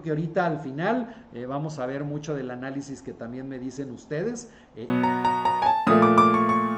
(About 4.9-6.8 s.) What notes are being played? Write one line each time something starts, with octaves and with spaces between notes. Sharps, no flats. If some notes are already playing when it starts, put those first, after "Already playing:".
Already playing: B2 F#3 B3
A#5
A#5
A#5
G#5
A5
A#2 F3 A3 D#6
D6
D6
C#6
C#6